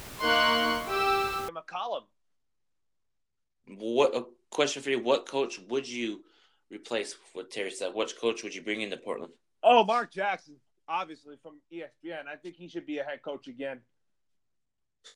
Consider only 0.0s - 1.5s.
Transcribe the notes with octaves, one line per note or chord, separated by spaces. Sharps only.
A#3 D#4 C6 C#6 F#6
G4 E6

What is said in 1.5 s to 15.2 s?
McCollum. What a question for you? What coach would you replace with Terry Stotts? Which coach would you bring into Portland? Oh, Mark Jackson, obviously from ESPN. I think he should be a head coach again